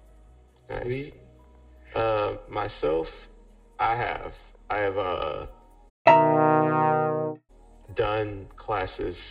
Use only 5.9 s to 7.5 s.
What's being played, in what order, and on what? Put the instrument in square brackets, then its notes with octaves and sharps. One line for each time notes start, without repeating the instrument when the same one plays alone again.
[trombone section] B2 D#3 [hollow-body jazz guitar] E5 A#5